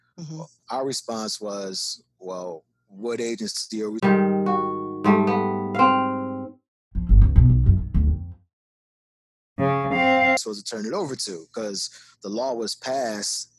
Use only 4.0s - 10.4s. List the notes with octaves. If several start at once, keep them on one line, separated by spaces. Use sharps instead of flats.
G#2 D#3 G3
F#4
G#2 G3 A3
B3
C4 F5
F3
G1
C#2
B2
B1
F#2
D#3
D2
F2
C#3
C4 F5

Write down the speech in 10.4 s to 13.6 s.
supposed to turn it over to? Because the law was passed,